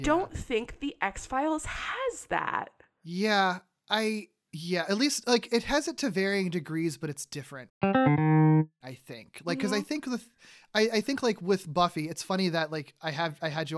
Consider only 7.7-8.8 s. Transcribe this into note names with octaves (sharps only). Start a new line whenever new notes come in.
G3
C4
D3
D#3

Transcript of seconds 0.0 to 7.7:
don't think the X-Files has that. Yeah, I yeah, at least like it has it to varying degrees, but it's different.